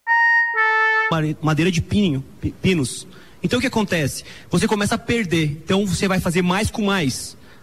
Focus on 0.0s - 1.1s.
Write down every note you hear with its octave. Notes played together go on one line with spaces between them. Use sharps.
A#5
A4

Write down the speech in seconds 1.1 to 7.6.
madeira de pinho, pinos. Então o que acontece? Você começa a perder. Então você vai fazer mais com mais.